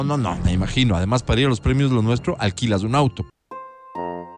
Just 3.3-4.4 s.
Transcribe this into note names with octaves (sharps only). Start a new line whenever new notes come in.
C5
F2 A#5